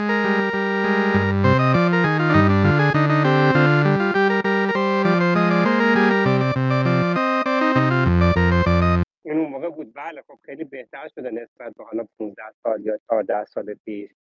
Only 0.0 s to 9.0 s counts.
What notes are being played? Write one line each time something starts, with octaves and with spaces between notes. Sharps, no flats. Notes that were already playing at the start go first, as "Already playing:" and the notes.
Already playing: G#3
A#4
G3
G3
G#3
G2
C3 C5
D#5
F3 D5
A#4
D#3 G#4
F4
D4
G2 D#4
D4
D3 F4
G#4
D3 D#4
D#4
C4 G4
D3 F4
G3
F4
G3 G4
A#4
G3 A#4
A#4
G3 C5
F3 D5
C5
G#3 D#5
D5
A#3 C5
A#4
G3 G#4
A#4
C3 D5
D5
C3
D5
F3 D5
C4 D#5
C4 D5
D#4
C3 D#4
F4
F2
D5
F2 A#4
C5
F2 D5
D#5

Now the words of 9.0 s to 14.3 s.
این اون موقع بود. بله خب خیلی بهتر شده نسبت به حالا 15 سال یا 14 سال پیش.